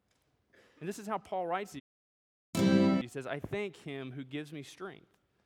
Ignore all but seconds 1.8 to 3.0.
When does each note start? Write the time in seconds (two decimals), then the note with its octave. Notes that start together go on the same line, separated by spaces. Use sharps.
2.55 G3 C4 E4